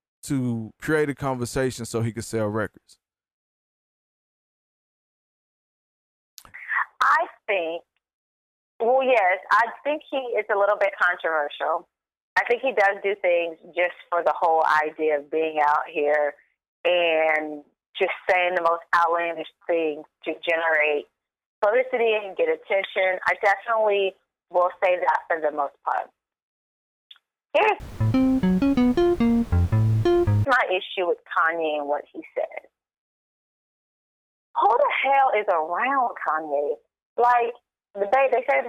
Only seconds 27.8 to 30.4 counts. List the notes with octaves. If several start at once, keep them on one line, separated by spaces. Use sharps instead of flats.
A2
C4
F#3
C#4
B3
F4
A#3
F2
A2
F4
G#2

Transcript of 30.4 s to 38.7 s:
my issue with Kanye and what he said. Who the hell is around Kanye? Like, the baby, they say the